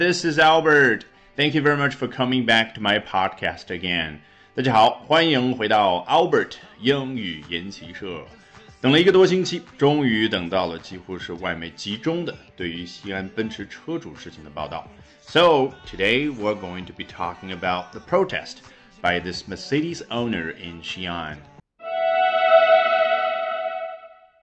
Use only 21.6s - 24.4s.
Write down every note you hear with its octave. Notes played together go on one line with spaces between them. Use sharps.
E5 F#5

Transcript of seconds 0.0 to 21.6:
This is Albert. Thank you very much for coming back to my podcast again. 大家好，欢迎回到 Albert 英语研习社。等了一个多星期，终于等到了几乎是外媒集中的对于西安奔驰车主事情的报道。So today we're going to be talking about the protest by this Mercedes owner in Xi'an.